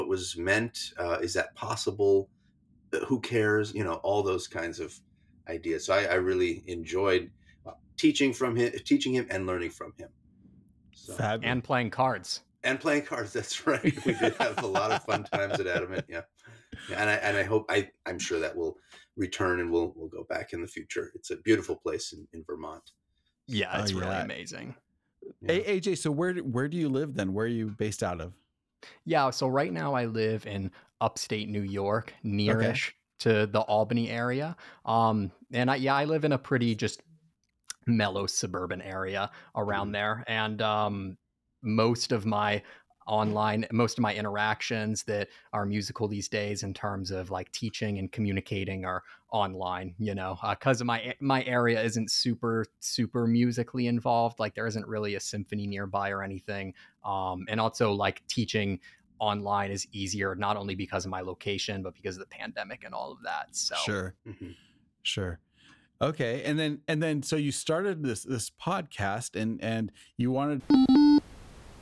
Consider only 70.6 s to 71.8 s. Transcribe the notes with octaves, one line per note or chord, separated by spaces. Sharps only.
D4
C4
C4
D4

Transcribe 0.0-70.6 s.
What was meant? Uh, is that possible? Uh, who cares? You know, all those kinds of ideas. So I, I really enjoyed teaching from him, teaching him, and learning from him. So, and playing cards. And playing cards. That's right. We did have a lot of fun times at Adamant. Yeah. yeah. And I and I hope I I'm sure that will return and we'll we'll go back in the future. It's a beautiful place in, in Vermont. Yeah, it's oh, yeah. really amazing. Yeah. AJ, so where where do you live then? Where are you based out of? Yeah, so right now I live in upstate New York, nearish okay. to the Albany area. Um, and I, yeah, I live in a pretty just mellow suburban area around mm. there. And um, most of my online most of my interactions that are musical these days in terms of like teaching and communicating are online you know because uh, my my area isn't super super musically involved like there isn't really a symphony nearby or anything um, and also like teaching online is easier not only because of my location but because of the pandemic and all of that so sure mm-hmm. sure Okay, and then and then so you started this this podcast and and you wanted